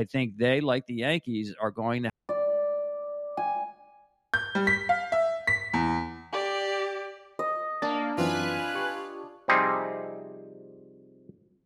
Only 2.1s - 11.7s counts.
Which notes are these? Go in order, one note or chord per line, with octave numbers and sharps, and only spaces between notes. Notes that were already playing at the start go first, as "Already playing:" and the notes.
D5
G#5
G6
G3
B6
F5
E5
B6
E2
G4 D5
D#5
A#3 D4 A6
F#2 E3 C4 F4 B4 G#5 F#6
G4 C#6
C3 F3 G3 C4 D#4 G#4